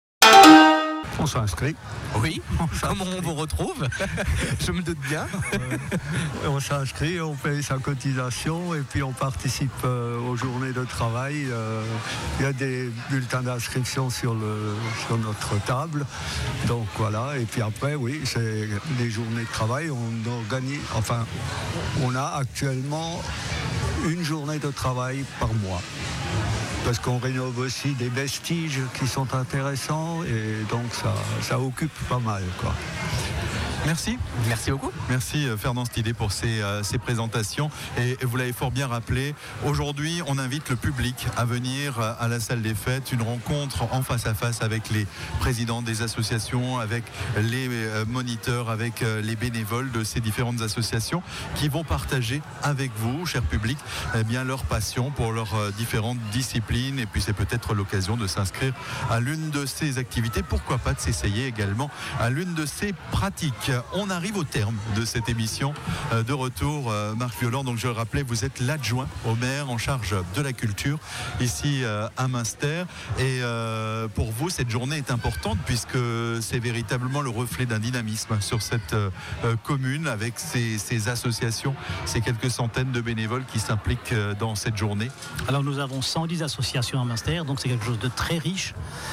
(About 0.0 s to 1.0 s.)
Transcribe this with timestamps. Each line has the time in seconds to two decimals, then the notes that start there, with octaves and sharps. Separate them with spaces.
0.22 A3
0.33 G4
0.43 D#4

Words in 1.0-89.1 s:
On s'inscrit. Oui, comment on vous retrouve? Je me doute bien. on s'inscrit, on paye sa cotisation et puis on participe euh, aux journées de travail. Euh, il y a des bulletins d'inscription sur, sur notre table. Donc voilà, et puis après, oui, c'est les journées de travail. On organise, enfin, on a actuellement une journée de travail par mois. Parce qu'on rénove aussi des vestiges qui sont intéressants et donc ça, ça occupe pas mal. Merci. Merci beaucoup. Merci euh, Fernand Stidé pour ces, euh, ces présentations. Et vous l'avez fort bien rappelé, aujourd'hui on invite le public à venir euh, à la salle des fêtes, une rencontre en face à face avec les présidents des associations, avec les moniteurs, avec les bénévoles de ces différentes associations qui vont partager avec vous, cher public, eh bien, leur passion pour leurs différentes disciplines. Et puis c'est peut-être l'occasion de s'inscrire à l'une de ces activités. Pourquoi pas de s'essayer également à l'une de ces pratiques. On arrive au terme de cette émission. Euh, de retour, euh, Marc Violent. Donc, je le rappelais, vous êtes l'adjoint au maire en charge de la culture ici euh, à Münster. Et pour vous, cette journée est importante puisque c'est véritablement le reflet d'un dynamisme sur cette commune avec ces, associations, ces quelques centaines de bénévoles qui s'impliquent dans cette journée. Alors, nous avons 110 associations à Münster, donc c'est quelque chose de très riche.